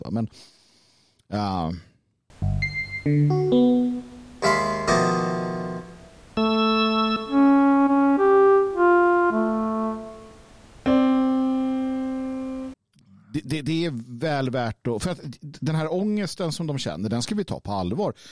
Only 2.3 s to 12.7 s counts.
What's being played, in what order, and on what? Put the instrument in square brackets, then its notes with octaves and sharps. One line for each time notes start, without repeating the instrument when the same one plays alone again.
[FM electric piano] G1
C7
D3
F#4
B3
[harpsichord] D#2 G#3 E5 F5 B5 C6
B2 D#3 F3 A3 D#5 D6
[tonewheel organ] A3 E6
[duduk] C#4
C#4
G4
F4
A3
[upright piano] C4 D5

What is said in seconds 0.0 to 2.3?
Va? Men uh,